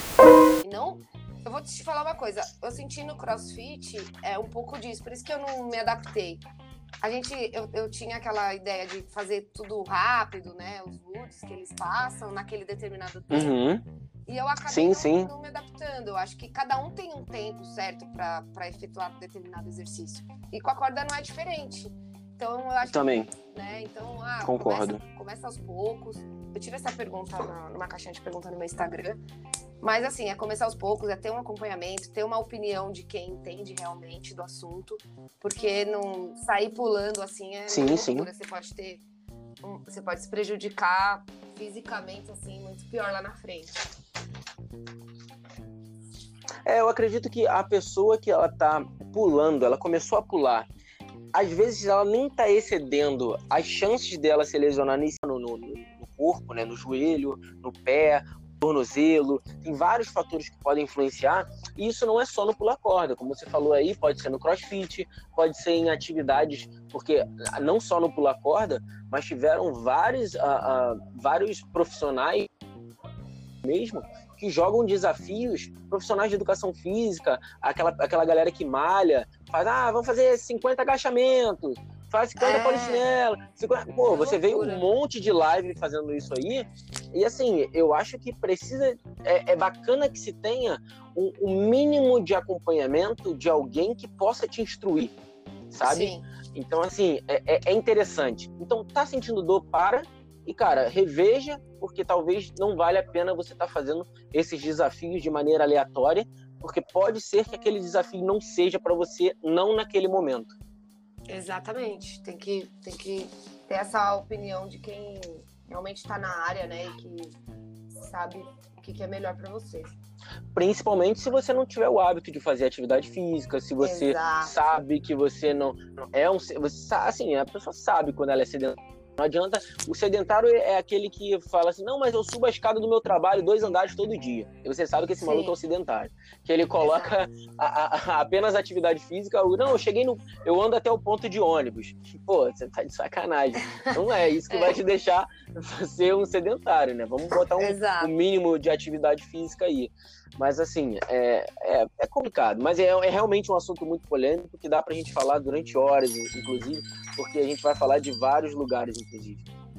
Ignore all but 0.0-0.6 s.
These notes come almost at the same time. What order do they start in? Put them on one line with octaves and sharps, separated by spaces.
C5 D#4 B4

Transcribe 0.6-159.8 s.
E não. Eu vou te falar uma coisa, eu senti no crossfit é um pouco disso, por isso que eu não me adaptei a gente, eu, eu tinha aquela ideia de fazer tudo rápido, né? Os woods que eles passam naquele determinado tempo. Uhum. E eu acabei sim, não, sim. não, me adaptando. Eu acho que cada um tem um tempo certo para efetuar determinado exercício. E com a corda não é diferente. Então eu acho Também. Que, né? Então, ah, Concordo. Começa, começa aos poucos. Eu tive essa pergunta na, numa caixinha de pergunta no meu Instagram. Mas assim, é começar aos poucos, é ter um acompanhamento, ter uma opinião de quem entende realmente do assunto, porque não sair pulando assim é sim, sim. Você pode ter, um, você pode se prejudicar fisicamente assim muito pior lá na frente. É, eu acredito que a pessoa que ela tá pulando, ela começou a pular, às vezes ela nem tá excedendo as chances dela se lesionar no, no, no corpo, né, no joelho, no pé tornozelo, tem vários fatores que podem influenciar, e isso não é só no pular corda, como você falou aí, pode ser no crossfit, pode ser em atividades, porque não só no pular corda, mas tiveram vários, uh, uh, vários profissionais mesmo que jogam desafios profissionais de educação física, aquela, aquela galera que malha, faz, ah, vamos fazer 50 agachamentos, faz 50 é. polichinelo. 50... Pô, é você veio um monte de live fazendo isso aí. E assim, eu acho que precisa. É, é bacana que se tenha um, um, mínimo de acompanhamento de alguém que possa te instruir, sabe? Sim. Então, assim, é, é, é interessante. Então, tá sentindo dor, para. E, cara, reveja, porque talvez não vale a pena você estar tá fazendo esses desafios de maneira aleatória, porque pode ser que aquele desafio não seja para você, não naquele momento. Exatamente. Tem que, tem que ter essa opinião de quem realmente está na área, né? E que sabe o que, que é melhor para você. Principalmente se você não tiver o hábito de fazer atividade física, se você Exato. sabe que você não, é um. Você, assim, a pessoa sabe quando ela é sedentária não adianta. O sedentário é aquele que fala assim: não, mas eu subo a escada do meu trabalho dois andares todo dia. E você sabe que esse Sim. maluco é um sedentário. Que ele coloca a, a, a, apenas atividade física. Não, eu cheguei no. Eu ando até o ponto de ônibus. Pô, você tá de sacanagem. Não é isso que é. vai te deixar ser um sedentário, né? Vamos botar um, um mínimo de atividade física aí. Mas, assim, é, é, é complicado. Mas é, é, realmente um assunto muito polêmico que dá pra gente falar durante horas, inclusive, porque a gente vai falar de vários lugares, inclusive.